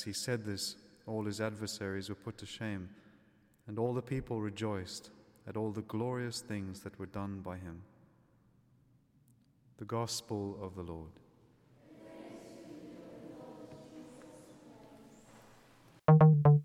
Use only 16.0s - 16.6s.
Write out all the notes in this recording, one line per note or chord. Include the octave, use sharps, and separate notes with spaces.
D#3
D#3
D3
D3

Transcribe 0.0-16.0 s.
he said this, all his adversaries were put to shame and all the people rejoiced at all the glorious things that were done by him. The Gospel of the Lord.